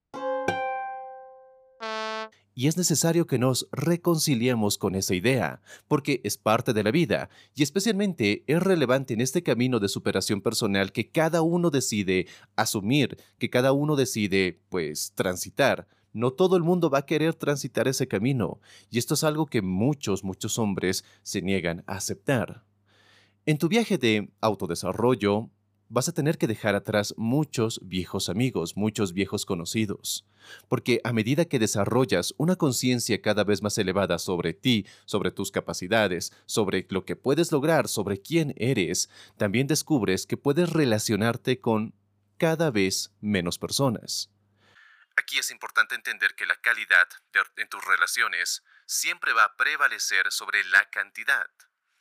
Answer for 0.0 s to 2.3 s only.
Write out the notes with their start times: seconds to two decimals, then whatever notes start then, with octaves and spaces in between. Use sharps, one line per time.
0.14 C#4 C5
0.48 C5 G5
1.82 A3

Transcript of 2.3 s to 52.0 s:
Y es necesario que nos reconciliemos con esa idea, porque es parte de la vida, y especialmente es relevante en este camino de superación personal que cada uno decide asumir, que cada uno decide, pues, transitar. No todo el mundo va a querer transitar ese camino, y esto es algo que muchos, muchos hombres se niegan a aceptar. En tu viaje de autodesarrollo, vas a tener que dejar atrás muchos viejos amigos, muchos viejos conocidos, porque a medida que desarrollas una conciencia cada vez más elevada sobre ti, sobre tus capacidades, sobre lo que puedes lograr, sobre quién eres, también descubres que puedes relacionarte con cada vez menos personas. Aquí es importante entender que la calidad en tus relaciones siempre va a prevalecer sobre la cantidad.